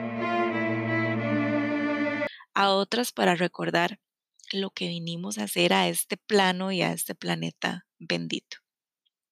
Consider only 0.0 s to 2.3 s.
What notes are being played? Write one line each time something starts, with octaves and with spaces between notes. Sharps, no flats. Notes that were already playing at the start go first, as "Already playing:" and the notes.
Already playing: A#2 A3
F4
E4
E4
D4